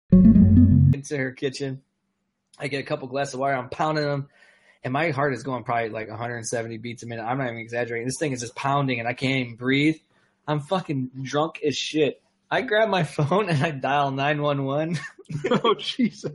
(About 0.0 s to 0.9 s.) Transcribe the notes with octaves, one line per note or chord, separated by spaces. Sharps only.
G#1 F#3
A3
G#3
F#2
B3
C#3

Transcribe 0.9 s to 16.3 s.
into her kitchen. I get a couple glasses of water. I'm pounding them. And my heart is going probably like 170 beats a minute. I'm not even exaggerating. This thing is just pounding and I can't even breathe. I'm fucking drunk as shit. I grab my phone and I dial 911. oh Jesus!